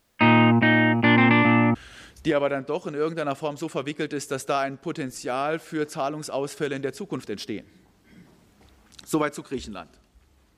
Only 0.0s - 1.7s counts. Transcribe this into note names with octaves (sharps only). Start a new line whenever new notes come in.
A#2 D#4
A#2 D#4
A#2 D4
C4
D4
A#2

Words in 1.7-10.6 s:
die aber dann doch in irgendeiner Form so verwickelt ist, dass da ein Potenzial für Zahlungsausfälle in der Zukunft entstehen. Soweit zu Griechenland.